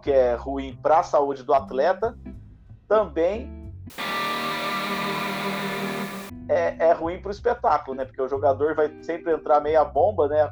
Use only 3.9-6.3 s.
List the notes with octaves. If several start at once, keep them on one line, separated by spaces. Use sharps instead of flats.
D#2 G3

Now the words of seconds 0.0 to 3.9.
que é ruim para a saúde do atleta, também